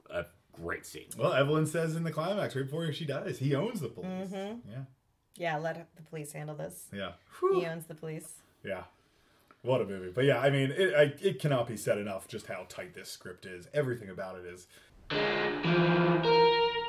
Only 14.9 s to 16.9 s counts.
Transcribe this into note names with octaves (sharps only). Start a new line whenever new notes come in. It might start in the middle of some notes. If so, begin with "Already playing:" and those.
D3 G#3
E3 F3
A#4